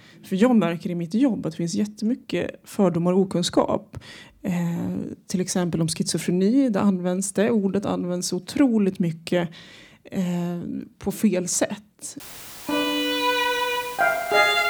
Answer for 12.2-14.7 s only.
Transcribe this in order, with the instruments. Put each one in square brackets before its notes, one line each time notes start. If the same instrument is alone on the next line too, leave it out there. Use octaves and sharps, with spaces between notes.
[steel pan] D4 [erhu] B4
[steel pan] E5 F5 G5
[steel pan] G#4 D#5 G#5 [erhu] F5